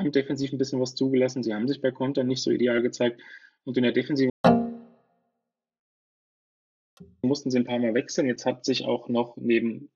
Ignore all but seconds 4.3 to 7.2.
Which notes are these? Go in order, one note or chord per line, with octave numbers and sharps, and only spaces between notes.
C3 G#3 A#3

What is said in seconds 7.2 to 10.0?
mussten sie ein paar Mal wechseln. Jetzt hat sich auch noch neben